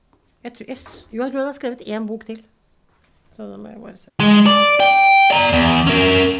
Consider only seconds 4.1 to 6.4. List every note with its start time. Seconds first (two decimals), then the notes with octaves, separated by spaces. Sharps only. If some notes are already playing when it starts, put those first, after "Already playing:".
4.20 G#3
4.46 D5
4.80 G5
5.31 D5 A#5
5.53 E2
5.87 C#4 A#4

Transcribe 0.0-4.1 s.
Jeg tror, jeg, jo, jeg tror han har skrevet én bok til. Så det må jeg bare se.